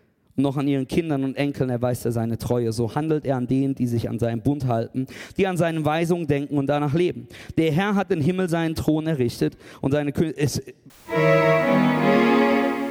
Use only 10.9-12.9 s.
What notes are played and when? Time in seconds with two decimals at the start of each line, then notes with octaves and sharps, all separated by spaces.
11.10 D#3 E4 A#4 C#5 E5
11.61 D#3 G3 B3 C#4
11.99 A#3 C#4 F4 G#4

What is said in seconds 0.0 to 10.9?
Und noch an ihren Kindern und Enkeln erweist er seine Treue. So handelt er an denen, die sich an seinen Bund halten, die an seine Weisungen denken und danach leben. Der Herr hat den Himmel seinen Thron errichtet und seine Königin ist